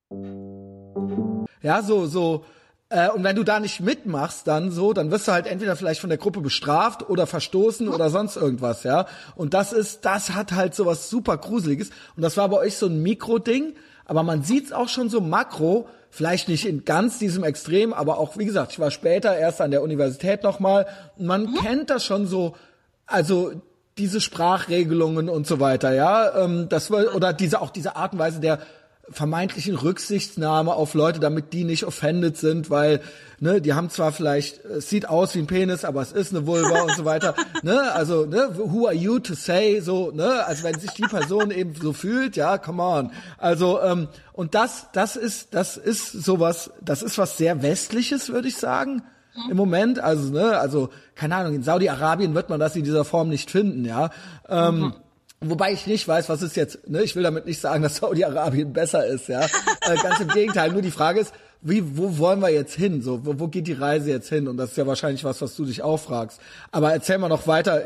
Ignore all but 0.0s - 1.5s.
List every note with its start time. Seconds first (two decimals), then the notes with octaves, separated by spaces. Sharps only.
0.11 G2 G3
0.96 G2 G3
1.11 G3
1.17 A2 A3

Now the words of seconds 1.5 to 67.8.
Ja, so, so, äh, und wenn du da nicht mitmachst, dann so, dann wirst du halt entweder vielleicht von der Gruppe bestraft oder verstoßen oder sonst irgendwas, ja. Und das ist, das hat halt so was super Gruseliges. Und das war bei euch so ein Mikro-Ding, aber man sieht's auch schon so makro, Vielleicht nicht in ganz diesem Extrem, aber auch, wie gesagt, ich war später erst an der Universität nochmal. Man mhm. kennt das schon so, also diese Sprachregelungen und so weiter, ja. Ähm, das war, oder diese, auch diese Art und Weise der vermeintlichen Rücksichtnahme auf Leute, damit die nicht offended sind, weil ne, die haben zwar vielleicht es sieht aus wie ein Penis, aber es ist eine Vulva und so weiter, ne? Also, ne, who are you to say so, ne? Also, wenn sich die Person eben so fühlt, ja, come on. Also, ähm, und das das ist das ist sowas, das ist was sehr westliches, würde ich sagen. Mhm. Im Moment, also ne, also keine Ahnung, in Saudi-Arabien wird man das in dieser Form nicht finden, ja. Ähm, mhm Wobei ich nicht weiß, was ist jetzt, ne? Ich will damit nicht sagen, dass Saudi-Arabien besser ist, ja. äh, ganz im Gegenteil. Nur die Frage ist, wie, wo wollen wir jetzt hin? So, wo, wo geht die Reise jetzt hin? Und das ist ja wahrscheinlich was, was du dich auch fragst. Aber erzähl mal noch weiter.